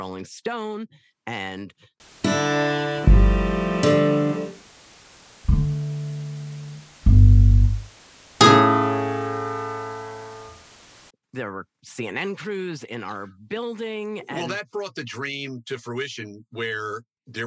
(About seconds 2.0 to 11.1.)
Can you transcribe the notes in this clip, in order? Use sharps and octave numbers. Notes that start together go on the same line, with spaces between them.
D3 D4 E4
G1 F3 G3 A3
D3
D3 A3
G1 A2
A2 C#3 G#4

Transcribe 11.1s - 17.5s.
there were CNN crews in our building. And well, that brought the dream to fruition where there